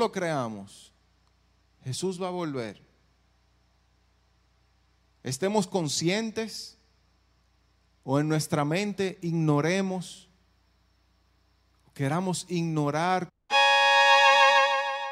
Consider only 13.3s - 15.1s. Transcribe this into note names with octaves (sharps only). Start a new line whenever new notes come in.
C#5 G#5 A#5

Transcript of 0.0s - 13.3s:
lo creamos, Jesús va a volver. Estemos conscientes o en nuestra mente ignoremos, queramos ignorar